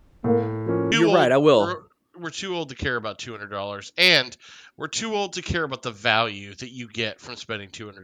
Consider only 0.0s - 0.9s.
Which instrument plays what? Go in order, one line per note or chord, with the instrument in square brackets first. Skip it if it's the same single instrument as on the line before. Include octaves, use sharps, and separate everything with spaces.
[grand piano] A2 [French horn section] A#3
[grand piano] F3 A#3 C#4